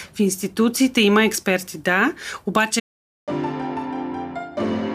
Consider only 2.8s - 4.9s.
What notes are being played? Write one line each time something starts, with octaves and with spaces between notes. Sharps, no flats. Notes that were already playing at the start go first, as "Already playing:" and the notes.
F1 F2 D3 F3 D5
A5
G5
A5
G5
G5
F5
A1 G2 F3 A3 C4 D5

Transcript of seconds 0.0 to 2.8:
В институциите има експерти, да, обаче